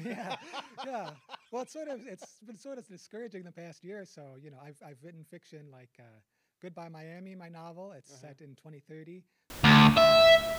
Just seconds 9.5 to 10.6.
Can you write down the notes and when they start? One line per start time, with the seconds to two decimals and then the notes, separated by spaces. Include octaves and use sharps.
9.64 D2
9.98 E5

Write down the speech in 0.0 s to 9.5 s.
yeah, yeah. Well, it's sort of it's been sort of discouraging the past year or so. You know, I've I've written fiction like uh, Goodbye Miami, my novel. It's set in 2030,